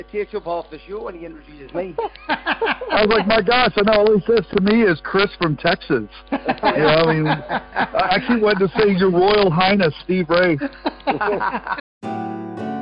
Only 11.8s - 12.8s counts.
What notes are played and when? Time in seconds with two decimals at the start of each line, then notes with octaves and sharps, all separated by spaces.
12.03 A2 F#3 B3 E4 G4
12.57 D3 A3 C#4 F#4